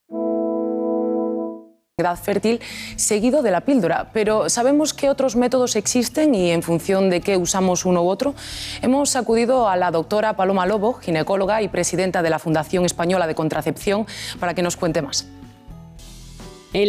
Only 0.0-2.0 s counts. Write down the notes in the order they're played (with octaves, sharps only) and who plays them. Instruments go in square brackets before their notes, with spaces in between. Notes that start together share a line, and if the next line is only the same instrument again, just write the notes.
[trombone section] A3 B3 E4